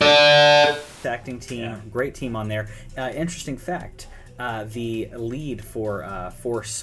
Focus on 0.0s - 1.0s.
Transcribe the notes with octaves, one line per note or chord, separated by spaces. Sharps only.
A4 D5